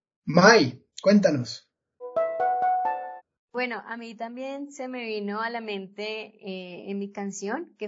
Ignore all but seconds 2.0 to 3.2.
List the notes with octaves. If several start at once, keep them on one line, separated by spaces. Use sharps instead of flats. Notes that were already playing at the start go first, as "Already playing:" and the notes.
Already playing: B4
E5
B4 F#5
F#5
C5 A5